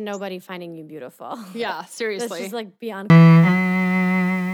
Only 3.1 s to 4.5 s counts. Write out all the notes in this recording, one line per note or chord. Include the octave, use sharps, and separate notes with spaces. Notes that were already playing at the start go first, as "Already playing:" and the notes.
Already playing: E3
F#3